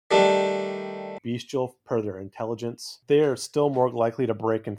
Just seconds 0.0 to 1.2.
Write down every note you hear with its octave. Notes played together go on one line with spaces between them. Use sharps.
D#3 G3 A3 D4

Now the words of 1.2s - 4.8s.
bestial per their intelligence. They are still more likely to break and